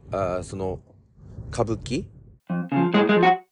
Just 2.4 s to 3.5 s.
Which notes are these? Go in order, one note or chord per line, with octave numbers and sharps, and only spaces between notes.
F2
C#3 F3
A2 G#3
G#3
F3
F#4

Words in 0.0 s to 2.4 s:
あその、歌舞伎